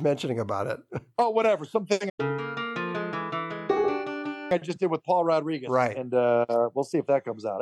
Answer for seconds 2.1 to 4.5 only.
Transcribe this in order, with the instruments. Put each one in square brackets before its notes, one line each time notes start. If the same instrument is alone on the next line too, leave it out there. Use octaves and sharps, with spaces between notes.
[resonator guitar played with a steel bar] C#3 [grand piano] A4
[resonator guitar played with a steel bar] A#3
A#3
F3
G#3
E3
E3
G#3
[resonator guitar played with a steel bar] F#4 [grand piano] G4
[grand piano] G#4
[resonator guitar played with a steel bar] D4 [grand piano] G4
[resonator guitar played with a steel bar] D4
D4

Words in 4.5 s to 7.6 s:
I just did with Paul Rodriguez, Right. And uh, we'll see if that comes out.